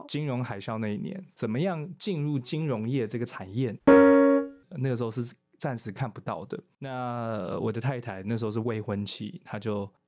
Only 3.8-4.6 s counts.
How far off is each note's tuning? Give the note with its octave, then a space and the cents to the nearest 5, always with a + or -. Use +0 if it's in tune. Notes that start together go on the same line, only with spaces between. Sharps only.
C#4 +0 A#4 +0